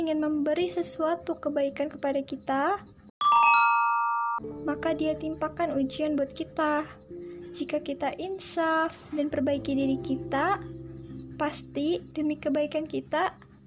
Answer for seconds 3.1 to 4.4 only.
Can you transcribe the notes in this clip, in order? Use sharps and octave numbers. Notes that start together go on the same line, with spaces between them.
D6
A#5
A5
F6